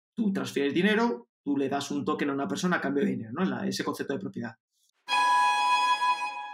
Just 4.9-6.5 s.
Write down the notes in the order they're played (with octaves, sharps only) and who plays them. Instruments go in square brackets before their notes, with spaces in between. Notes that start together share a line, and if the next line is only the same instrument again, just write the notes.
[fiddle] G#5 [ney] B5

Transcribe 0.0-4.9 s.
Tú transfieres dinero, tú le das un token a una persona a cambio de dinero, ¿no? ese concepto de propiedad.